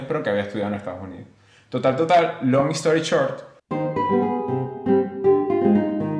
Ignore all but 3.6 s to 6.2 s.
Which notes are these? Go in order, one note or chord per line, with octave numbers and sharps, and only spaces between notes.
D#3 C5
B4
G3 B3
G#4
C3
G3 C4
D3 G4
F4
G#3 C4
D#4
D#3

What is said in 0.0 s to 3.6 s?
pero que había estudiado en Estados Unidos. Total, total, long story short,